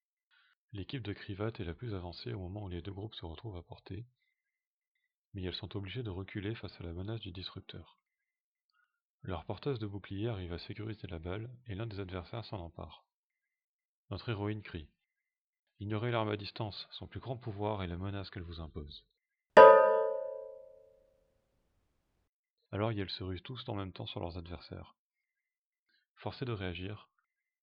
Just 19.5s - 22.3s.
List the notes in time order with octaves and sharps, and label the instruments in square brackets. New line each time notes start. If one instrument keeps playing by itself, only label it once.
[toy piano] A4 C5 C#5 D#5 A5 B5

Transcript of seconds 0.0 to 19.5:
L'équipe de Krivat est la plus avancée au moment où les deux groupes se retrouvent à portée, mais elles sont obligées de reculer face à la menace du disrupteur. Leur porteuse de bouclier arrive à sécuriser la balle, et l'un des adversaires s'en empare. Notre héroïne crie Ignorez l'arme à distance, son plus grand pouvoir est la menace qu'elle vous impose.